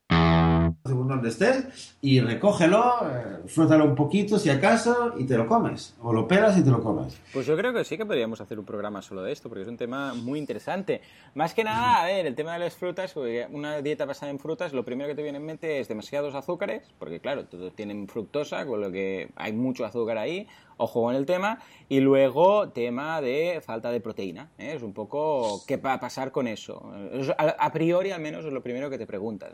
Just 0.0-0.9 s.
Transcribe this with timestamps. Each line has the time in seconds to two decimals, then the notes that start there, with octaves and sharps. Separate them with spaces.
0.11 E2